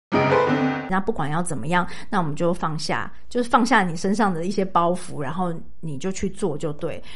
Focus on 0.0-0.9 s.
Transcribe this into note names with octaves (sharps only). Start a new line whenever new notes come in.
G1 C#2 F#2 C#3 D#5 D7
G#4 A4 B4 C5 C6
D#2 D3 C4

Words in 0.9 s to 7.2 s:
那不管要怎么样，那我们就放下，就是放下你身上的一些包袱，然后你就去做就对。